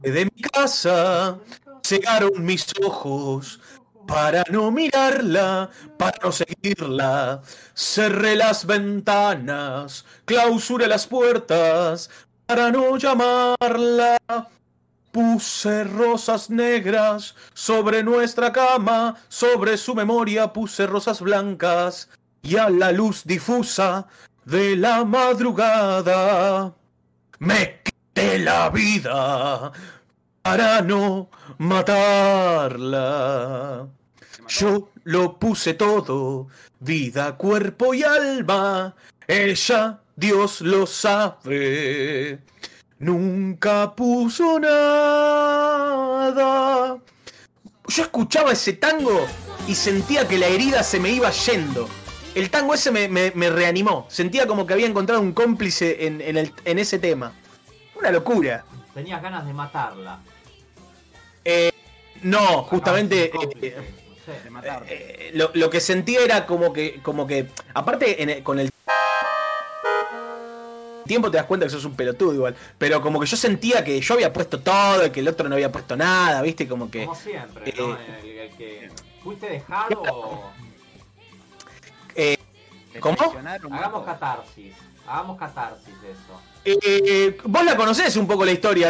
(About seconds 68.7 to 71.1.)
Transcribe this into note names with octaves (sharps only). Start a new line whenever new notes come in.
C5 D#5 E5 G5 G#5 A#5
D5 D#5
G#4 A#4 B4 D#5
A#3